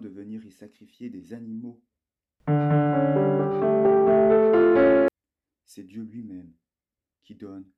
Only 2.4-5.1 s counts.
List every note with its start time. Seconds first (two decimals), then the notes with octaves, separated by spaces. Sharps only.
2.47 D3
2.70 D3
2.93 C#4
3.16 G3
3.39 G4
3.62 A3
3.85 G4
4.07 A3
4.30 A4
4.53 F4
4.75 C#4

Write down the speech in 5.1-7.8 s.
C'est Dieu lui-même qui donne